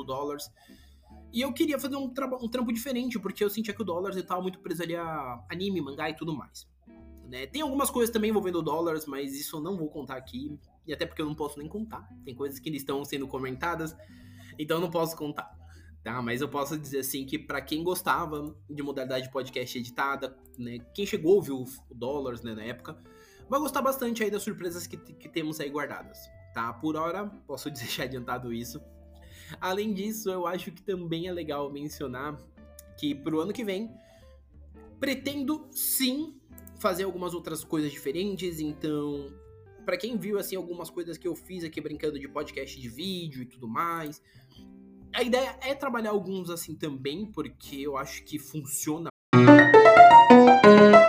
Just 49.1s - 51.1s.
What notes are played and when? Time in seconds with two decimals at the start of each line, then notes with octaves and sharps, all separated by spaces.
49.33 B2
49.47 D4
49.59 A#6
49.74 A4
49.85 E5
49.97 F5
50.11 A#5
50.30 B3
50.47 G5
50.64 G#3
50.77 G#3
50.93 E5